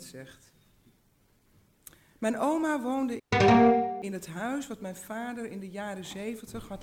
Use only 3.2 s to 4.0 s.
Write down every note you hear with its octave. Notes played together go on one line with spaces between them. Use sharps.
B3
G3
A#3